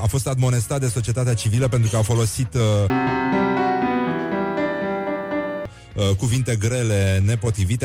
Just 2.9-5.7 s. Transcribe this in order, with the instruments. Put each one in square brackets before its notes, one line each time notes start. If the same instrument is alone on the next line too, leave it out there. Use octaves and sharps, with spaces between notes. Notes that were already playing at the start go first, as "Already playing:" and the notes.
Already playing: [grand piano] C3 F#4
C3
G3
F#4
B3
E3
G3
D4
G3
D4
D4